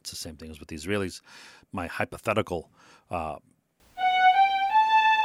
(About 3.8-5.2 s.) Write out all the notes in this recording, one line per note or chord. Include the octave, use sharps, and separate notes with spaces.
F#5
G5
A5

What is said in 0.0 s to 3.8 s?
It's the same thing as with the Israelis. My hypothetical uh,